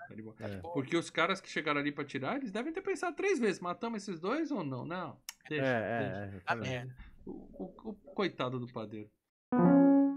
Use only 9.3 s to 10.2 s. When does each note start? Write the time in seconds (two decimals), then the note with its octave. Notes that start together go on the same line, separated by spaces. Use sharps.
9.52 B3
9.59 F3
9.65 C#4